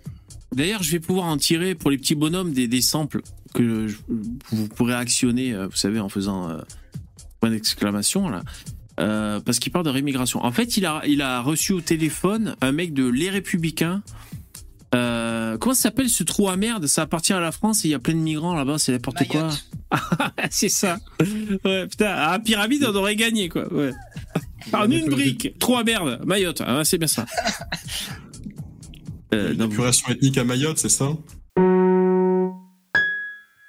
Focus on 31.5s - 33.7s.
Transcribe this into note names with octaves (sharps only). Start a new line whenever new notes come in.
F#3
G#6